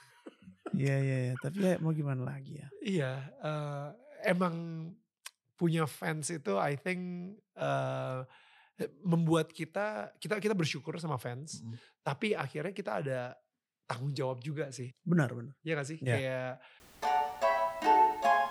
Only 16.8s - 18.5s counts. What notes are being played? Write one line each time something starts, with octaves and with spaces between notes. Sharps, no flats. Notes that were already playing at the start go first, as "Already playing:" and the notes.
A4 D5 F#5 A#5
C#5 E5 G5 B5
D#4 F#4 A4
C#5 F5 G#5 C6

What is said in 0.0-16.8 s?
Iya iya iya. tapi ya mau gimana lagi ya Iya, eh, emang punya fans itu I think eh, membuat kita kita kita bersyukur sama fans, Mm. tapi akhirnya kita ada tanggung jawab juga sih. benar benar Iya gak sih? Ya. Kayak